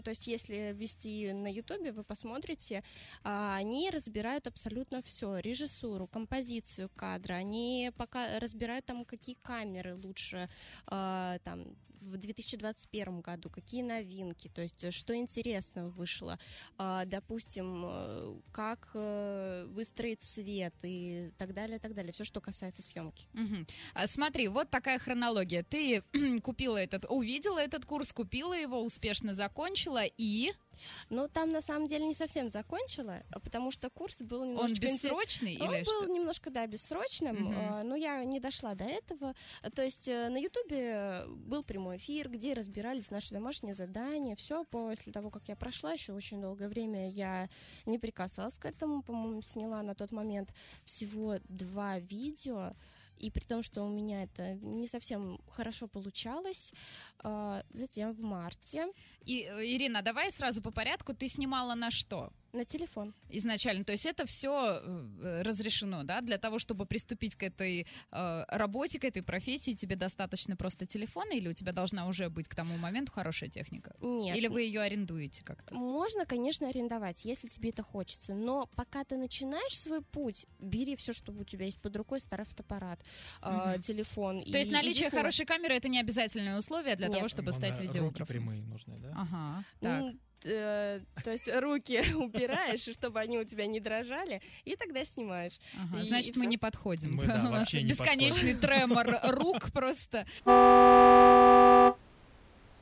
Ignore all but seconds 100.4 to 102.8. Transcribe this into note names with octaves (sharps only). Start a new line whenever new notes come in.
B3 G4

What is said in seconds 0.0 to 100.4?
То есть, если ввести на Ютубе, вы посмотрите, а, они разбирают абсолютно все. Режиссуру, композицию кадра. Они пока разбирают там, какие камеры лучше а, там, в 2021 году, какие новинки, то есть что интересного вышло. Допустим, э, как как э, выстроить свет и так далее, так далее. Все, что касается съемки. Угу. Смотри, вот такая хронология. Ты купила этот, увидела этот курс, купила его, успешно закончила и ну, там на самом деле не совсем закончила, потому что курс был немножко... Он бессрочный Он или был немножко, да, бессрочным, угу. но я не дошла до этого. То есть э, на Ютубе был прямой эфир, где разбирались наши домашние задания, все после того, как я прошла, еще очень долгое время я не прикасалась к этому, по-моему, сняла на тот момент всего два видео, и при том, что у меня это не совсем хорошо получалось. А, затем в марте. И, э, Ирина, давай сразу по порядку. Ты снимала на что? На телефон. Изначально. То есть это все э, разрешено, да? Для того, чтобы приступить к этой э, работе, к этой профессии, тебе достаточно просто телефона или у тебя должна уже быть к тому моменту хорошая техника? Нет. Или вы ее арендуете как-то? Можно, конечно, арендовать, если тебе это хочется. Но пока ты начинаешь свой путь, бери все, что у тебя есть под рукой, старый фотоаппарат, э, телефон. То и, есть наличие хорошей камеры это не обязательное условие для Нет. того, чтобы стать видеографом? прямые нужны, да? Ага. Так. То есть руки упираешь, чтобы они у тебя не дрожали, и тогда снимаешь. Ага, и, значит, и мы не подходим. Мы, да, у нас бесконечный подходим. тремор рук просто.